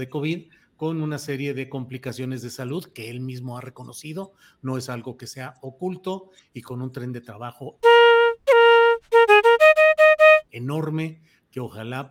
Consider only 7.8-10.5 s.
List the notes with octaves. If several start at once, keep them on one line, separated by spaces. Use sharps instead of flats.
A#4
C#5
A#4
A#4
G#4
A#4
D#5
D#5
D#5
D#5